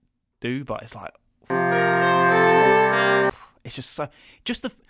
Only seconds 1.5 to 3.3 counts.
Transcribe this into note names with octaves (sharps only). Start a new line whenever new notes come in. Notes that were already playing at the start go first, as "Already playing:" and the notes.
Already playing: C3 F3
A#4
C5
A4
C3 G3
A#3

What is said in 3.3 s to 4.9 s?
it's just so. Just the.